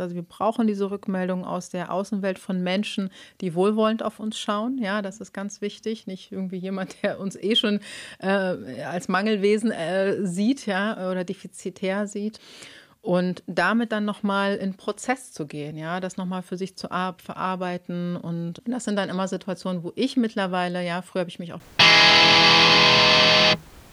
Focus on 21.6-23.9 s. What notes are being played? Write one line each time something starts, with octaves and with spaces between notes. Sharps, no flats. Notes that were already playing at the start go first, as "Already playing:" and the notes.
E3 G#3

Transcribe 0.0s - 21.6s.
Also wir brauchen diese Rückmeldung aus der Außenwelt von Menschen, die wohl wohlwollend auf uns schauen. Ja, das ist ganz wichtig. Nicht irgendwie jemand, der uns eh schon äh, als Mangelwesen äh, sieht, ja, oder defizitär sieht. Und damit dann nochmal in Prozess zu gehen, ja, das nochmal für sich zu verarbeiten. Und das sind dann immer Situationen, wo ich mittlerweile, ja, früher habe ich mich auch